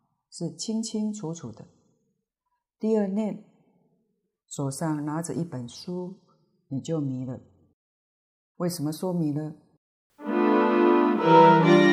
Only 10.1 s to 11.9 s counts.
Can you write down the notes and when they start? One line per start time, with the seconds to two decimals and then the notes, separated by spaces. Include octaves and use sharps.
10.25 A3 B3 D4 F4
11.19 E3 F#3 G3 E4 A#4 B4
11.62 G3 D4 F4 D5 A#6